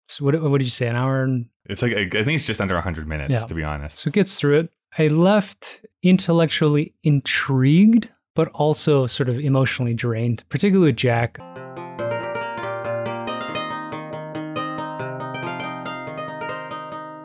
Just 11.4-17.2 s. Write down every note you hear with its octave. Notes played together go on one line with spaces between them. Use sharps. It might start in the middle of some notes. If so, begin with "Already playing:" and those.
Already playing: F3 C4
C3
F3
A#2 C5
A#4
A#2 G4
A#4
A#3
F4
A#2 G4
A#2 F4
A#3 G4
C4 D#5
F5
D#3
D#5
D#4
D#3
D#3
D#3
C4 D#5
D#4
C3
D#4
G5
F3 F5
D#4 G5
D#4 F5
D#3
D#5
D#4
A#4
D#4 C5
D#4
D#4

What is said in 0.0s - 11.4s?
So what, what did you say? An hour and It's like I think it's just under 100 minutes, Yeah. to be honest. so it gets through it. I left intellectually intrigued, but also sort of emotionally drained, particularly with Jack.